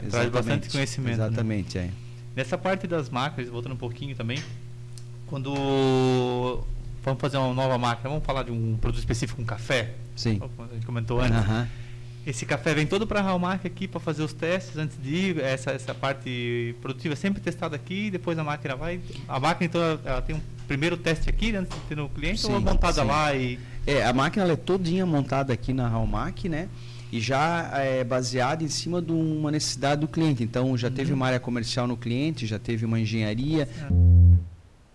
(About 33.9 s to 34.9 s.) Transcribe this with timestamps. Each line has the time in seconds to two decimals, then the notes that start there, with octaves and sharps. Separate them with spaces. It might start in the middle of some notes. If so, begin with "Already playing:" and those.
Already playing: F2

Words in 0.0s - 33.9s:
Traz bastante conhecimento. Né? Exatamente, né? é. Nessa parte das máquinas, voltando um pouquinho também, quando vamos fazer uma nova máquina, vamos falar de um produto específico, um café? Sim. Como a gente comentou antes. Uhum. Esse café vem todo para a Hallmark aqui para fazer os testes antes de ir. Essa, essa parte produtiva é sempre testada aqui, depois a máquina vai. A máquina então ela tem um primeiro teste aqui antes de ter no cliente sim, ou é montada sim. lá e. É, a máquina é todinha montada aqui na Hallmark, né? E já é baseado em cima de uma necessidade do cliente. Então, já uhum. teve uma área comercial no cliente, já teve uma engenharia, ah.